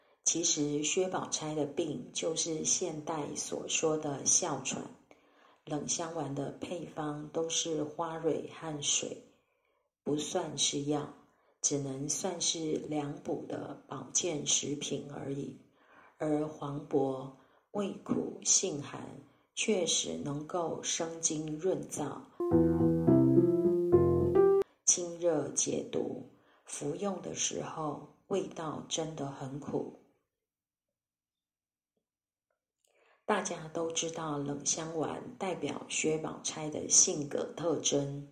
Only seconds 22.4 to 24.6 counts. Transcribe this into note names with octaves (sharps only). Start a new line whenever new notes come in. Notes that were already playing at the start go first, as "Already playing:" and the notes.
Already playing: F4
E2
E2
C3 E4
F3
F3
F1 F4
F3
G4